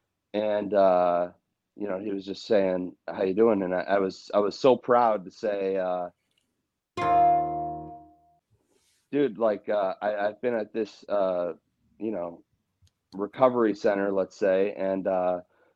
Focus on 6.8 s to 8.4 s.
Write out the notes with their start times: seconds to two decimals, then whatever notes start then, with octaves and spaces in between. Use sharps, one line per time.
6.97 D#2 F4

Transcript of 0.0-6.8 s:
and uh you know he was just saying how you doing? And i, I was i was so proud to say uh